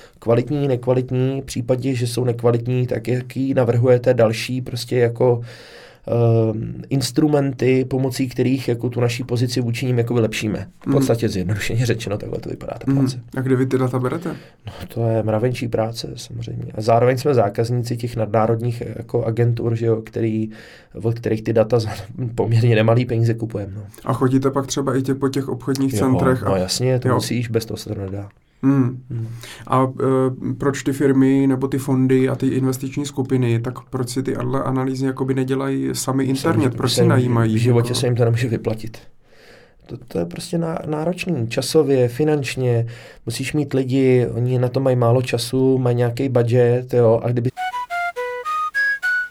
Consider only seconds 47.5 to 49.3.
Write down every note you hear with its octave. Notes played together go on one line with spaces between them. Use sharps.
F#5
B5
F5
B4
D#6
G#6
F#6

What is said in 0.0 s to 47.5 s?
kvalitní, nekvalitní, v případě, že jsou nekvalitní, tak jaký navrhujete další prostě jako instrumenty, pomocí kterých jako tu naší pozici vůči ním jako vylepšíme. V mhm. podstatě zjednodušeně řečeno, takhle to vypadá ta práce. Mm. A kde vy ty data berete? No, to je mravenčí práce samozřejmě. A zároveň jsme zákazníci těch nadnárodních jako agentur, že jo, který, od kterých ty data za poměrně nemalý peníze kupujeme. No. A chodíte pak třeba i tě po těch obchodních jo, centrech? No a... jasně, to jo. musíš, bez toho se to nedá. Hmm. Hmm. A uh, proč ty firmy nebo ty fondy a ty investiční skupiny, tak proč si ty analýzy jakoby nedělají sami internet, proč si najímají? V životě jako? se jim to nemůže vyplatit. To, to je prostě náročný. Časově, finančně, musíš mít lidi, oni na to mají málo času, mají nějaký budget, jo, a kdyby